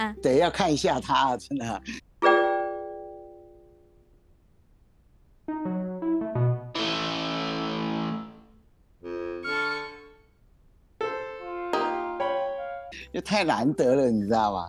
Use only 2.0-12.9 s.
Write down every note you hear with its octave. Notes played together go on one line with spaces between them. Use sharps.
F4 G#4 B4 D5 G5
D#4
F#3
E4
A3
B2
E3 A3
F2
D3 A4 C#6 F6
A4 C5
F4
A#3 D#4 G4
C#5 G5 B5
F5